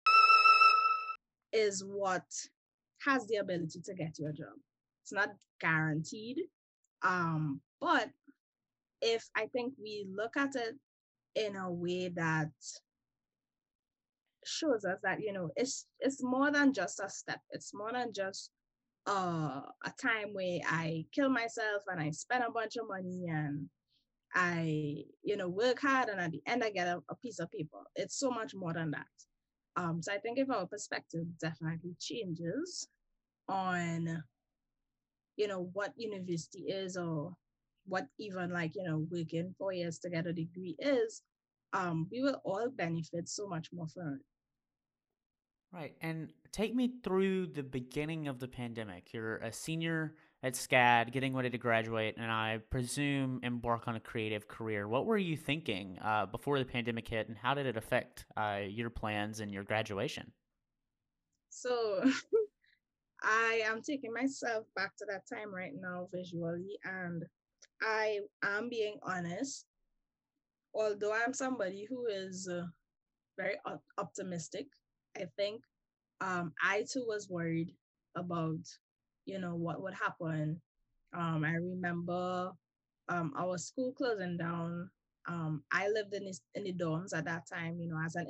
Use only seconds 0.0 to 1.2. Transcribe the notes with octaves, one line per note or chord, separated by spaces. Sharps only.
E6